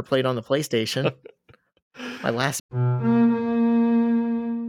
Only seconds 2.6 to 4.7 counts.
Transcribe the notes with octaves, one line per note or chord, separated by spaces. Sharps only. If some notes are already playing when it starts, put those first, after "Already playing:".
B2
A#3
A#3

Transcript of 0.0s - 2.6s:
played on the PlayStation. My last